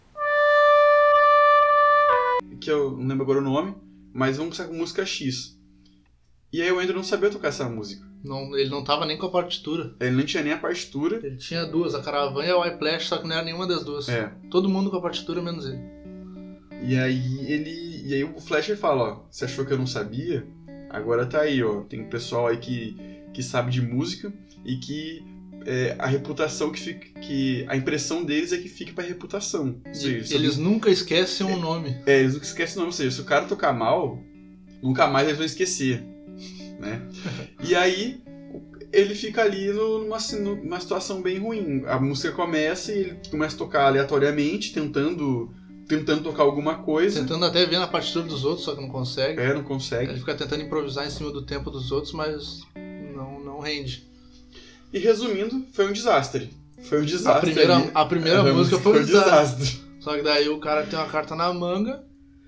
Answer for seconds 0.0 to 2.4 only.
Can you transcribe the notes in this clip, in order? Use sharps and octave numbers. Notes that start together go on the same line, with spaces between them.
D5
D5
D5
B4